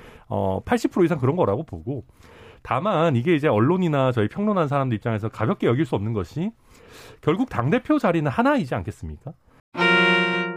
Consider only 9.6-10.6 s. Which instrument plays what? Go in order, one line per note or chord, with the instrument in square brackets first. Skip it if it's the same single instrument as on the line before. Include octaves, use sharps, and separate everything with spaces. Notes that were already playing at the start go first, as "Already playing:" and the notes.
[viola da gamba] F3 F#3 A#4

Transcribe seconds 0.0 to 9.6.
어, 80% 이상 그런 거라고 보고 다만 이게 이제 언론이나 저희 평론하는 사람들 입장에서 가볍게 여길 수 없는 것이 결국 당 대표 자리는 하나이지 않겠습니까?